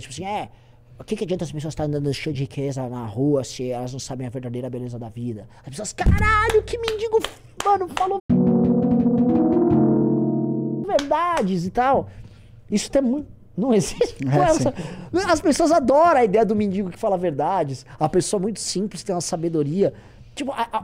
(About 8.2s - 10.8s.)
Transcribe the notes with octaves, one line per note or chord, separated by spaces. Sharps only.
D3 F#3 A#3 B3
A#3
B3
C4
A#3
B3
B3
E4
D#4
F4
C#3 F3 A3 D#4